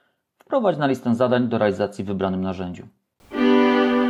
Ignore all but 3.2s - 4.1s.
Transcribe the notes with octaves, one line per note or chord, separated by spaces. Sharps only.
B3 D4 G4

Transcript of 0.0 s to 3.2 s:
wprowadź na listę zadań do realizacji w wybranym narzędziu.